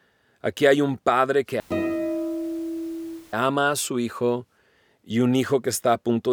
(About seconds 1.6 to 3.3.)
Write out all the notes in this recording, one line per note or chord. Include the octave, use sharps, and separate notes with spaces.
E4 D#5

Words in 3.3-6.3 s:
ama a su hijo y un hijo que está a punto